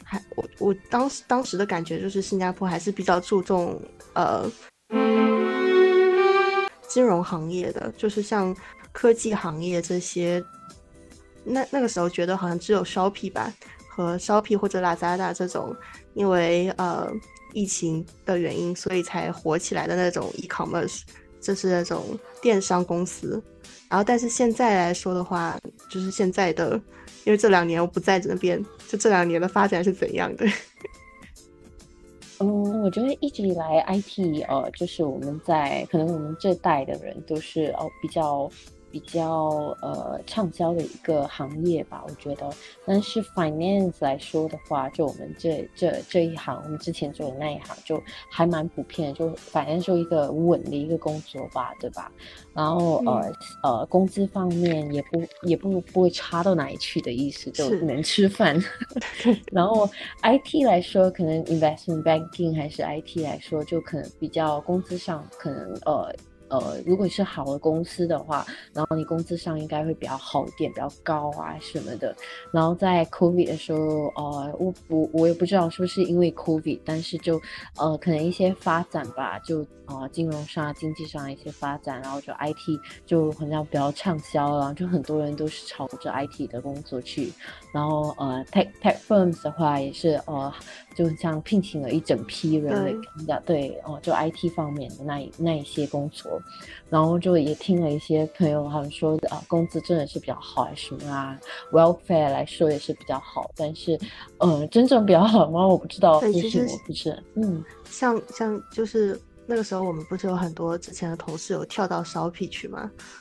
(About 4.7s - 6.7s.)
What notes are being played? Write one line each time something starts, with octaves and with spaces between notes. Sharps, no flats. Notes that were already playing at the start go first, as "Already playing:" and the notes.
A3 C4
F#4
G4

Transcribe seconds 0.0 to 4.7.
我我当时当时的感觉就是新加坡还是比较注重呃